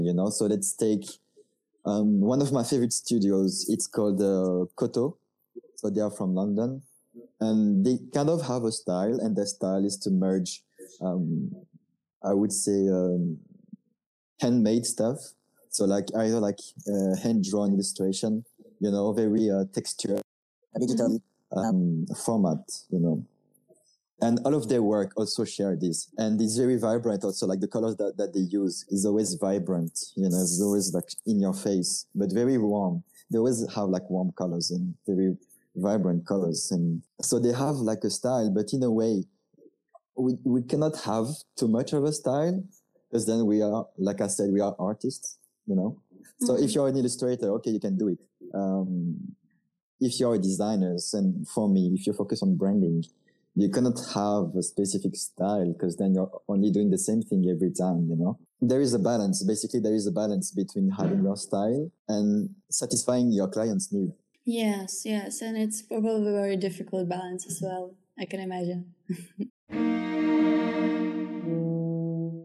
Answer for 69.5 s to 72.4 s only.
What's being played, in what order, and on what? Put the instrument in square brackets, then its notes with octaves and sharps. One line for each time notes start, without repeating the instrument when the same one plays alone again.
[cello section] F#3 A#3 D#4
[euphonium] E3